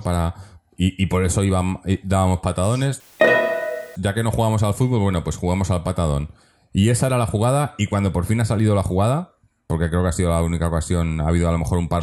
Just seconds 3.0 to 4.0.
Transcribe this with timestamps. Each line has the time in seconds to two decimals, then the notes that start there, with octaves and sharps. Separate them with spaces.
3.21 D#5
3.24 B4
3.27 E5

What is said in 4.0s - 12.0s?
Ya que no jugamos al fútbol, bueno, pues jugamos al patadón. Y esa era la jugada, y cuando por fin ha salido la jugada, porque creo que ha sido la única ocasión, ha habido a lo mejor un par